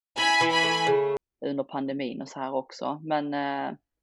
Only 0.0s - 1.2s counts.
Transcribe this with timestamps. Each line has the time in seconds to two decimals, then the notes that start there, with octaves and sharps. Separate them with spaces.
0.17 E4 G#5 B5
0.41 E3
0.52 G#5 B5
0.63 A3
0.87 C#3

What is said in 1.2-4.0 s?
under pandemin och så här också. Men eh,